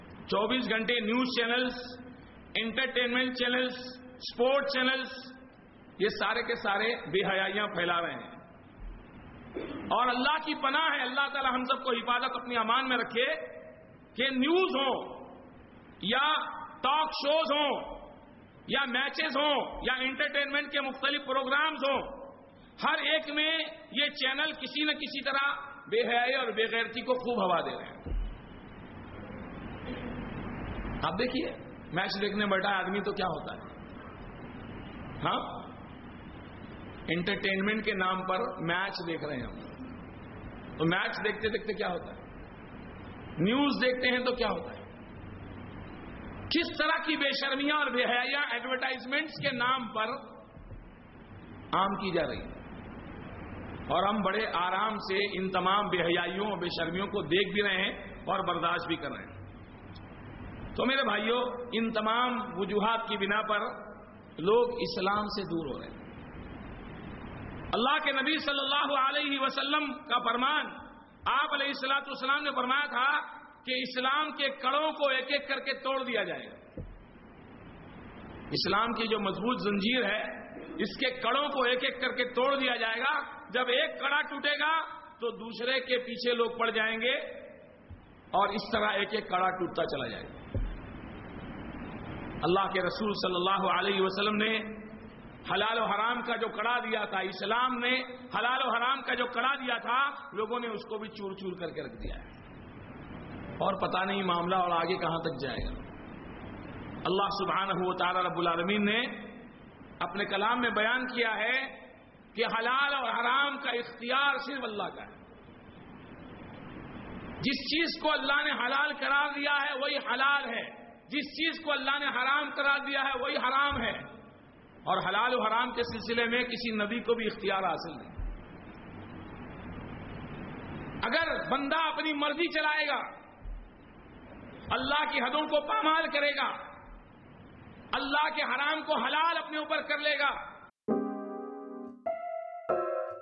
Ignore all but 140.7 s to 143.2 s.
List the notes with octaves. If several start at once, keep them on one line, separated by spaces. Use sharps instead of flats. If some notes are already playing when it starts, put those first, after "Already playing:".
G#3 B3 C#4 G4
E5 F5
F4 F#4 C5 C#5 D#5 E6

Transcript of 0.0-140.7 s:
چوبیس گھنٹے news channels, entertainment channels sport channels, یہ سارے کے سارے بے حیاں پھیلا رہے ہیں۔ اور اللہ کی پناہ ہے، اللہ تعالی ہم سب کو حفاظت اپنی امان میں رکھے کہ نیوز ہو یا ٹاک شوز ہوں، یا میچز ہوں، یا انٹرٹینمنٹ کے مختلف پروگرامز ہوں، ہر ایک میں یہ چینل کسی نہ کسی طرح بے حیائی اور بے غیرتی کو خوب ہوا دے رہے ہیں۔ آپ دیکھیے، میچ دیکھنے بیٹھا آدمی تو کیا ہوتا ہے؟ ہاں؟ انٹرٹینمنٹ کے نام پر میچ دیکھ رہے ہیں ہم۔ تو میچ دیکھتے دیکھتے کیا ہوتا ہے؟ نیوز دیکھتے ہیں تو کیا ہوتا ہے؟ کس طرح کی بے شرمیاں اور بے حیاں ایڈورٹائزمنٹس کے نام پر عام کی جا رہی ہے اور ہم بڑے آرام سے ان تمام بے حیائیوں اور بے شرمیوں کو دیکھ بھی رہے ہیں اور برداشت بھی کر رہے ہیں۔ تو میرے بھائیوں ان تمام وجوہات کی بنا پر لوگ اسلام سے دور ہو رہے ہیں۔ اللہ کے نبی صلی اللہ علیہ وسلم کا فرمان، آپ علیہ السلاۃ والسلام نے فرمایا تھا کہ اسلام کے کڑوں کو ایک ایک کر کے توڑ دیا جائے گا۔ اسلام کی جو مضبوط زنجیر ہے، اس کے کڑوں کو ایک ایک کر کے توڑ دیا جائے گا۔ جب ایک کڑا ٹوٹے گا، تو دوسرے کے پیچھے لوگ پڑ جائیں گے اور اس طرح ایک ایک کڑا ٹوٹتا چلا جائے گا۔ اللہ کے رسول صلی اللہ علیہ وسلم نے حلال و حرام کا جو کڑا دیا تھا، اسلام نے حلال و حرام کا جو کڑا دیا تھا، لوگوں نے اس کو بھی چور چور کر کے رکھ دیا ہے۔ اور پتہ نہیں معاملہ اور آگے کہاں تک جائے گا۔ اللہ سبحانہ و تعالی رب العالمین نے اپنے کلام میں بیان کیا ہے کہ حلال اور حرام کا اختیار صرف اللہ کا ہے۔ جس چیز کو اللہ نے حلال قرار دیا ہے، وہی حلال ہے۔ جس چیز کو اللہ نے حرام قرار دیا ہے وہی حرام ہے اور حلال و حرام کے سلسلے میں کسی نبی کو بھی اختیار حاصل نہیں۔ اگر بندہ اپنی مرضی چلائے گا، اللہ کی حدوں کو پامال کرے گا، اللہ کے حرام کو حلال اپنے اوپر کر لے گا،